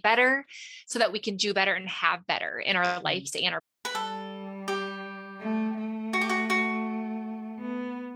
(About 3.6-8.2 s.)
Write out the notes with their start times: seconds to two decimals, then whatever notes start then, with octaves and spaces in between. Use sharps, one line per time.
3.85 B4
3.95 G3 A4
4.68 G4
5.40 A3
5.77 A3
6.13 F#4
6.21 G4
6.29 F#4
6.50 F#4
7.60 B3